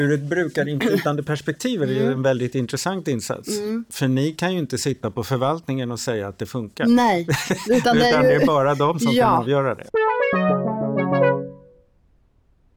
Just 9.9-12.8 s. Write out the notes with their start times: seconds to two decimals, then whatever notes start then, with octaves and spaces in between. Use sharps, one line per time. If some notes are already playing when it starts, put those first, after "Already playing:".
9.94 A4
10.07 B4
10.20 C#5
10.33 F#3 D#5
10.49 C#3
10.65 A3
10.81 C#3
10.96 F#3 C#5
11.11 C#3 C#5
11.21 B4